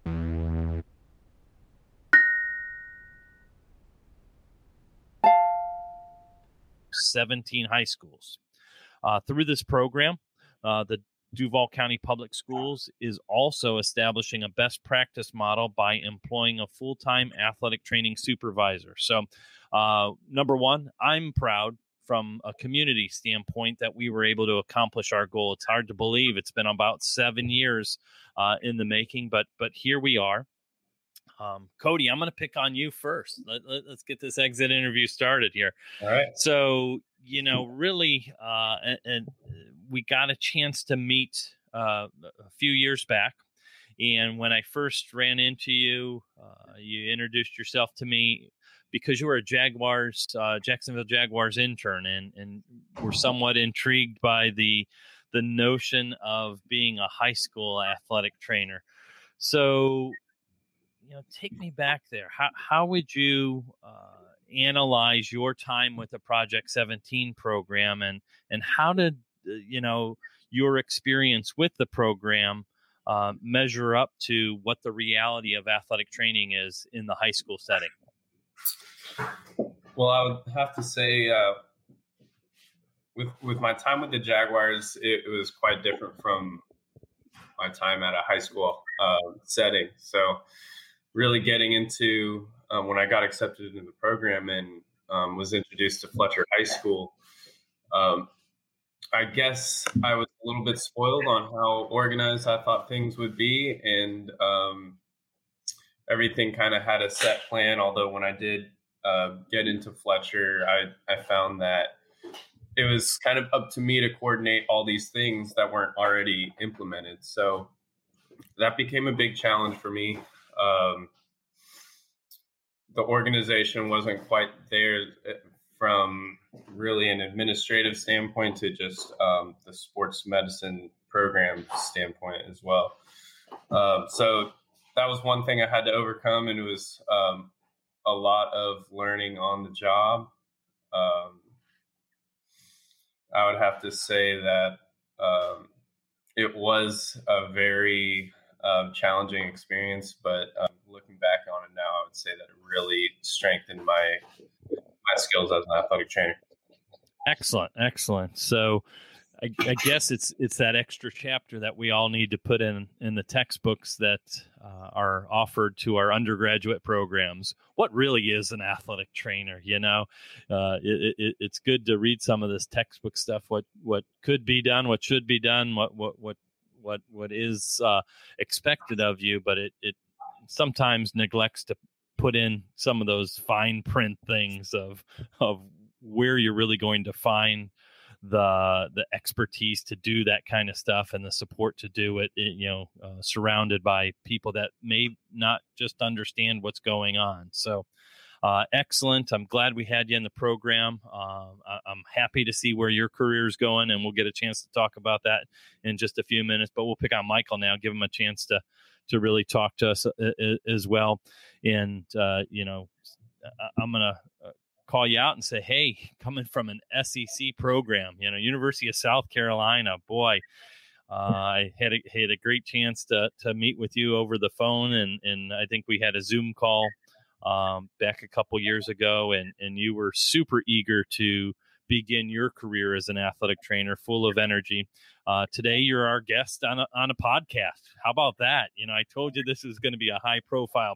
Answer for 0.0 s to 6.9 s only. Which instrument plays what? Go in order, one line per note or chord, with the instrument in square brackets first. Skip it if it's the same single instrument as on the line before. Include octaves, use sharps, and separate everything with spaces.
[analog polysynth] E2
[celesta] F#6 A#6
[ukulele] F5 A5